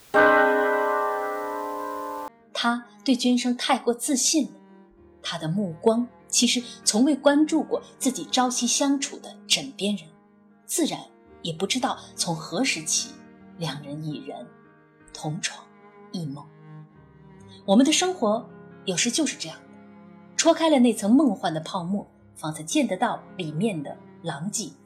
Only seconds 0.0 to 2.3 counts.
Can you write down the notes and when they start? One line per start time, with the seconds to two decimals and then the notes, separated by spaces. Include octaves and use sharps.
0.14 C4 D4 G#4 B4 D#5 G6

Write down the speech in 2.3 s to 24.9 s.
他对娟生太过自信了，他的目光其实从未关注过自己朝夕相处的枕边人，自然也不知道从何时起，两人一人同床异梦。我们的生活有时就是这样的，戳开了那层梦幻的泡沫，方才见得到里面的狼藉